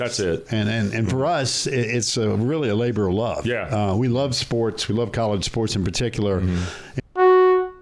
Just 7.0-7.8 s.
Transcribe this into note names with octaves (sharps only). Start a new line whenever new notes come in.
F#4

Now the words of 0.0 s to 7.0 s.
That's it. And and, and for us, it, it's a, really a labor of love. Yeah. uh, we love sports. We love college sports in particular, Mm-hmm.